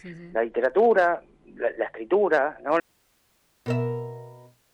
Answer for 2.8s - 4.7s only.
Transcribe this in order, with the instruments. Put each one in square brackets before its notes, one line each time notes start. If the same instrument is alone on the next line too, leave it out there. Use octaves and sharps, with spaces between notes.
[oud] B2 A#4 E5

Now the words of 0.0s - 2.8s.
La literatura, la, escritura, ¿no?